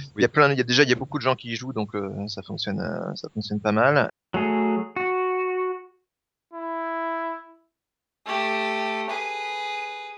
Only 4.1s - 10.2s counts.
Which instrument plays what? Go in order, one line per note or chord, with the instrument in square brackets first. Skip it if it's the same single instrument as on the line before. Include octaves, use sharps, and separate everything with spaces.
[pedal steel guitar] F#3 A3 G#4
F#4
[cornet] E4
[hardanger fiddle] A3 G4
G#4 B4